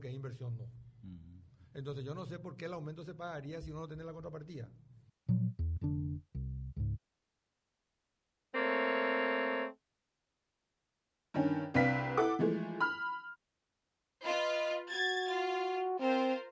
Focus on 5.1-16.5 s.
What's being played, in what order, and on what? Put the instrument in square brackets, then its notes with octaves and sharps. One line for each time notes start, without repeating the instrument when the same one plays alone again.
[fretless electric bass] A#2 F3 F#3
E2
F1 D3 D4
C2
C#2 G#2
[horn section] A3 A#3 C4 C#5
[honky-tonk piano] G2 D#3 C#4
C2 C4 D4 B4 F5 B6
E4 A4 F#5 D6
E3 F3 G#3 A3
B5 F6
[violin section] F4 B4 [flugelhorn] D#5
[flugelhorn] F#4 [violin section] G#6 A6
[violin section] F4
[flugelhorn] C4 [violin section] F4 A#4 C5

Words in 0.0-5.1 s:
que es inversión no. Entonces yo no sé por qué el aumento se pagaría si uno no tiene la contrapartida.